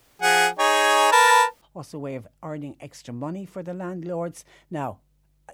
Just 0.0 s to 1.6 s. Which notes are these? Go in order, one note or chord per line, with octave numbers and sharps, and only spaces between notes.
F3 G#4 F#5
D#4 G#4 C#5
A#4 B4 A5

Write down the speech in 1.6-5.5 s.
Also, a way of earning extra money for the landlords. Now,